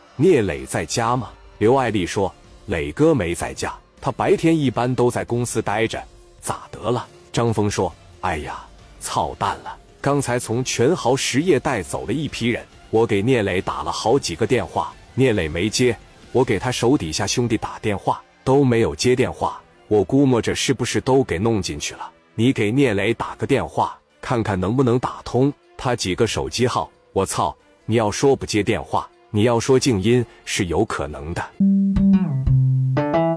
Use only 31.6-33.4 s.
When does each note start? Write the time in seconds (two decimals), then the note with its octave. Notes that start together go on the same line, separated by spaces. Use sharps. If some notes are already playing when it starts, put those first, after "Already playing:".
Already playing: G3
31.96 G3
32.13 F#3
32.29 C3
32.47 C3
32.97 D3
33.13 E3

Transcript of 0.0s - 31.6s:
聂磊在家吗？刘爱丽说。磊哥没在家，他白天一般都在公司待着。咋得了？张峰说：“哎呀，操蛋了！刚才从全豪实业带走了一批人，我给聂磊打了好几个电话，聂磊没接。我给他手底下兄弟打电话，都没有接电话。我估摸着是不是都给弄进去了？你给聂磊打个电话，看看能不能打通他几个手机号。我操！你要说不接电话，你要说静音是有可能的。”